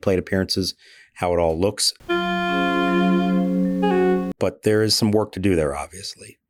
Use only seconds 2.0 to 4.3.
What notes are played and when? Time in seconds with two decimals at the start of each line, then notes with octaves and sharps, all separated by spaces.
2.10 F#3 F4
2.49 C#4 G#4 C5
2.88 F#3
3.27 C#4 G#4 C5
3.65 F#3
3.82 G#4
3.91 F#4
4.05 C#4 G#4 C5